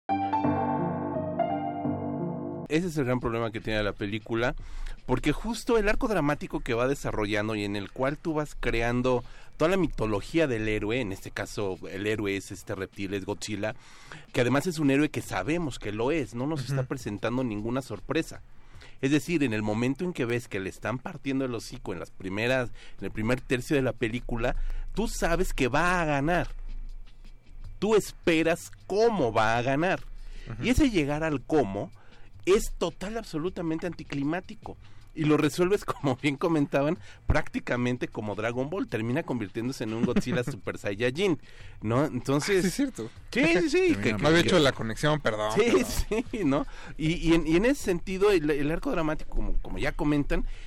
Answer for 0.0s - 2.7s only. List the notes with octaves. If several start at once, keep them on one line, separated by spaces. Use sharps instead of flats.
G2 G5
A5
G1
G5
F3
G1 D#5
F5
G2 G5
G1
F3